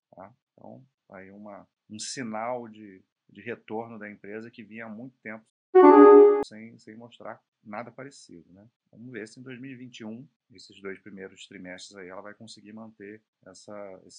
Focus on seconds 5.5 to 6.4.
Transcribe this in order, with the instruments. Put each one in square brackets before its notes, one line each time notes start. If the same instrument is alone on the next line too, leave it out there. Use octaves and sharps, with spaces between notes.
[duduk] F#4
D4
G#4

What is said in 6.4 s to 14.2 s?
sem, sem mostrar nada parecido. Né? Vamos ver se em 2021, esses dois primeiros trimestres aí, ela vai conseguir manter essa,